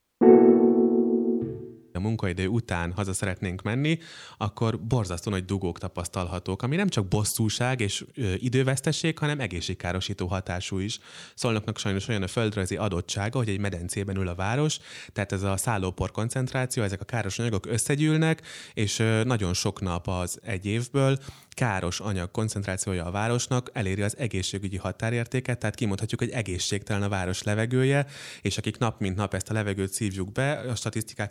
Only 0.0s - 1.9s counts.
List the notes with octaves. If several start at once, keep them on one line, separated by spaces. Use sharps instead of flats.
A#3 B3 E4 F#4 A4